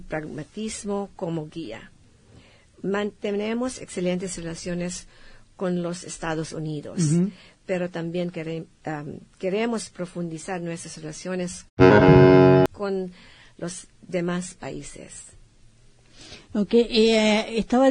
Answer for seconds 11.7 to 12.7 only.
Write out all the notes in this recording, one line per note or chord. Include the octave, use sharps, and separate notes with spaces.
F#2 C3
G#2
F#2 C#3
D#3
C#3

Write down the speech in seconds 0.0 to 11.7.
pragmatismo como guía. Mantenemos excelentes relaciones con los Estados Unidos, pero también quere- um, queremos profundizar nuestras relaciones